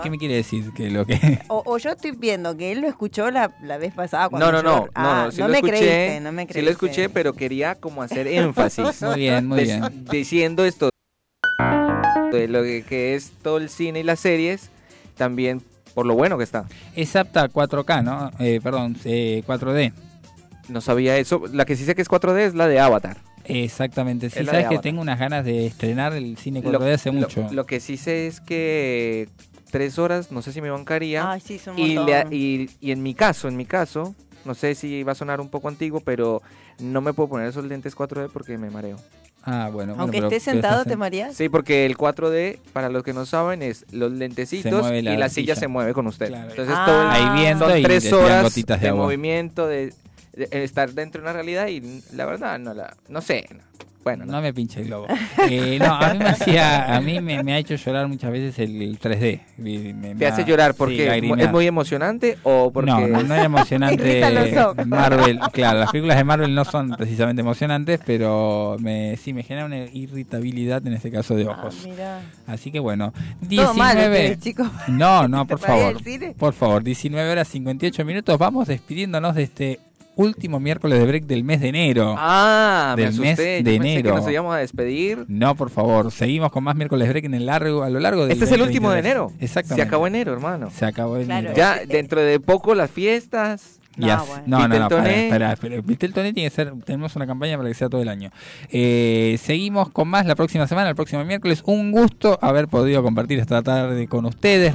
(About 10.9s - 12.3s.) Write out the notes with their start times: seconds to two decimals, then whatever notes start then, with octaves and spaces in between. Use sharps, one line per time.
11.44 F#6
11.59 B1
11.72 D4
11.88 G#1
12.04 G#5
12.16 D#4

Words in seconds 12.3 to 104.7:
de lo que, que es todo el cine y las series, también por lo bueno que está. es apta a 4K, ¿no? Eh, perdón, eh, 4D. No sabía eso. La que sí sé que es 4D es la de Avatar. Exactamente, sí, sabes que Avatar. tengo unas ganas de estrenar el cine 4D Lo- hace mucho. Lo, que sí sé es que tres horas, no sé si me bancaría. Ay, sí, es un y, montón. le- y, y en mi caso, en mi caso, no sé si va a sonar un poco antiguo, pero no me puedo poner esos lentes 4D porque me mareo. Ah, bueno. bueno, Aunque pero- estés pero sentado, ¿te mareas? Sí, porque el 4D, para los que no saben, es los lentecitos la y la silla silla. se mueve con usted. Claro. Entonces Ah. todo el- Ahí viendo son y tres horas de movimiento, de estar dentro de una realidad y la verdad no la, no sé. Bueno, No me pinche el globo. Eh, no, a mí me hacía, a mí me, me ha hecho llorar muchas veces el 3D. Me- me- ¿Te hace ha- llorar sí, porque lagrimear. es muy emocionante o porque No, no, no es emocionante. Marvel, claro, las películas de Marvel no son precisamente emocionantes, pero me, sí me genera una irritabilidad en este caso de Ah, ojos. mira. Así que bueno, Todo mal 19. ustedes, chicos. No, no, por ¿Para ir al favor. Por favor, 19 horas 58 minutos. Vamos despidiéndonos de este último miércoles de break del mes de enero. Ah, me Del asusté. mes Yo de pensé enero. que nos íbamos a despedir. No, por favor, seguimos con más miércoles break en el largo, a lo largo del Este es el último de 2023. enero. Exactamente. Se acabó enero, hermano. Se acabó el Claro. enero. Ya dentro de poco las fiestas. No, bueno. no, no, no, Viteltoné. espera, espera, tiene que ser, tenemos una campaña para que sea todo el año. Eh, seguimos con más la próxima semana, el próximo miércoles. Un gusto haber podido compartir esta tarde con ustedes,